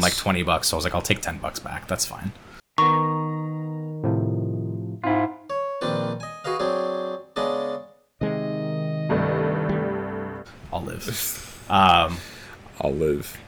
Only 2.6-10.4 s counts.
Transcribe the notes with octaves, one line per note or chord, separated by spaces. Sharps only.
D#3 B3 A#5 C#6
A2 C3 F3
G#2 C4 E4 F4
C#5
A#1 D#3 C4 D4 B4 A5
D#5 G#5
F#4 G#4 B4 D#5 F5
F#3 C4 D4 G#4
C#3 G#3 B3 D4 D#5 A5
C3 D#3 G#3 D#5
C2 G2 A3
G3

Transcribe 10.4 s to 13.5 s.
I'll live. um, I'll live.